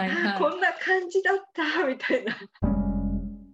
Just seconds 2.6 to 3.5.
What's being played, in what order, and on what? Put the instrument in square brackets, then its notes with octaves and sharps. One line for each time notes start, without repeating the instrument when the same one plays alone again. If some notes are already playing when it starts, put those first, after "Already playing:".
[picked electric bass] F1 G3 G#3 C#4